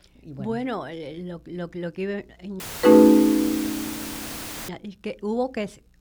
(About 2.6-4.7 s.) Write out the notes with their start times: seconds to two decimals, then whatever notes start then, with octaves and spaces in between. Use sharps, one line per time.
2.83 A3 C#4 D#4 F#4 G#4 B4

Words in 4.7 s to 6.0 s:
que hubo que